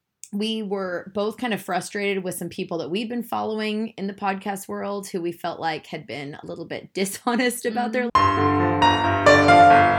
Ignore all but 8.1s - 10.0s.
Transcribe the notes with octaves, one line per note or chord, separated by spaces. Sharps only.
G2 C6
D3
F3
G1 A#5
G2
D3 D5
F3 F5
G1